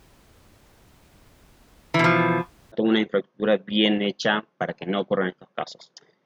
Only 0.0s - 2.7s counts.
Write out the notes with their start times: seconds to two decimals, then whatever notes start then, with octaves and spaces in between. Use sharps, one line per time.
1.94 E3
1.99 B2
2.04 F3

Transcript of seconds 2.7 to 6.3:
toda una infraestructura bien hecha para que no ocurran estos casos.